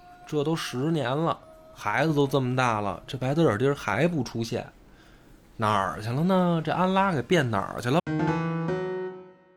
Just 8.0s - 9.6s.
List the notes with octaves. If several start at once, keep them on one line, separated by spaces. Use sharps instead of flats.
D#3
F3
E3
F#3